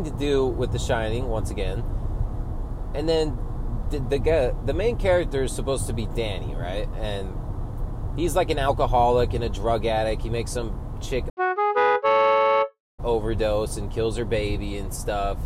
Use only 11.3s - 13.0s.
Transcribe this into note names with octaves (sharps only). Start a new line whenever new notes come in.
F#4
G#4
G#4 B4
A4 C#5